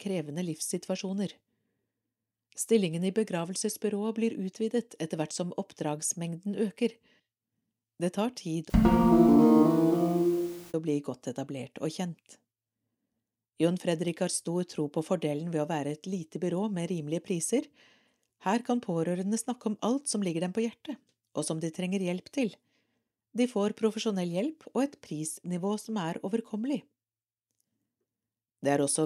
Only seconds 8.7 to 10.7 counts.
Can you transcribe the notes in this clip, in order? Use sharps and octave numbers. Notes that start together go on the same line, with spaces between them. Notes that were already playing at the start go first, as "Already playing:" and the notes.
A3
F3 A#3
E3
D3
D#3
E3
F3